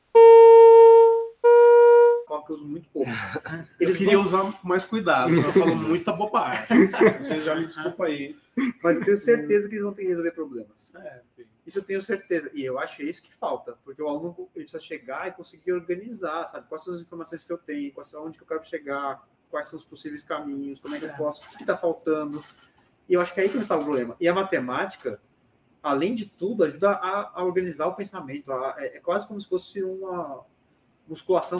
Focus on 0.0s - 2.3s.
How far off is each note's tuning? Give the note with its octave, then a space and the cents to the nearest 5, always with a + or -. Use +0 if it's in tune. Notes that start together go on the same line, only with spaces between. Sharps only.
A#4 -35
A#4 +35